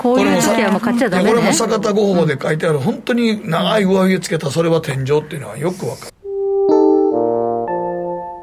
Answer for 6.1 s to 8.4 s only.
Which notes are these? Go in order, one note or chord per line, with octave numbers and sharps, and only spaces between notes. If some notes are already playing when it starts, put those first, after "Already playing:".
G4
D#4 A4
A#2
F3 A5